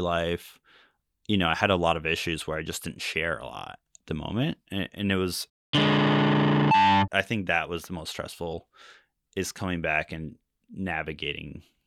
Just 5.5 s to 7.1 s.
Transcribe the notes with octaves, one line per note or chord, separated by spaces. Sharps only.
D3 G#3
G2 A5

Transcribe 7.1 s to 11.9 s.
I think that was the most stressful is coming back and navigating